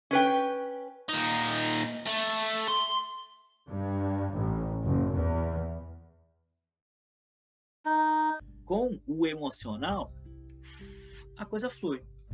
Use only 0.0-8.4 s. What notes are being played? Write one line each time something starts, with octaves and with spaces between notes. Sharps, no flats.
C#4 B4 G5
A#2 D#4
A3
C6
G2
A1
F#1
E2
D#4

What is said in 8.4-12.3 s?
com o emocional, a coisa flui.